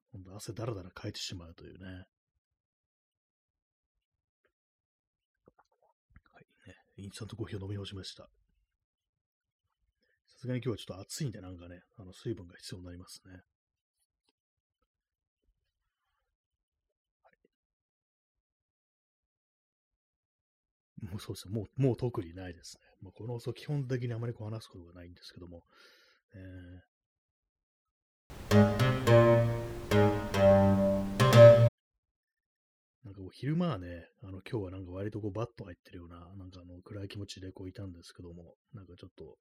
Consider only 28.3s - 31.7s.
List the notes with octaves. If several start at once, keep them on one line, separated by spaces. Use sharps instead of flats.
G#2
C3
A#2
G#2
G2
C3
A#2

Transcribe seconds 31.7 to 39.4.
なんかこう昼間はね、あの今日はなんか割とこうバッと入ってるような、なんかあの暗い気持ちでこういたんですけども、なんかちょっと